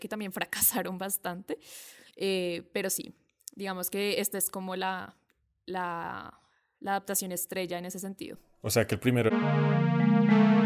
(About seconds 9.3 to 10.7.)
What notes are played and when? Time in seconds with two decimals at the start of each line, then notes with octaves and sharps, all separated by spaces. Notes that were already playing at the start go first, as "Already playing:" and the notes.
Already playing: G#3 A#3
9.42 D3
9.71 F3
10.00 G#3
10.29 G#3 A3